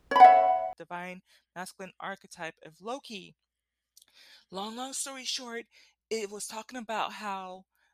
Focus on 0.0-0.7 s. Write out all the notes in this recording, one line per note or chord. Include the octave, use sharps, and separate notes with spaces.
C#5 E5 F#5 B5